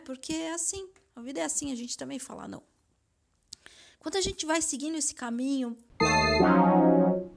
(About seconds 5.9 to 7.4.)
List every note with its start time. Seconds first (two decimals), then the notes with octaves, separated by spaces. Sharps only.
6.00 D#2 A3 A5 D#6 C7
6.39 F3 F#3 C#4 D#4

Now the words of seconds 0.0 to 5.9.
Porque é assim, a vida é assim, a gente também fala não. Quando a gente vai seguindo esse caminho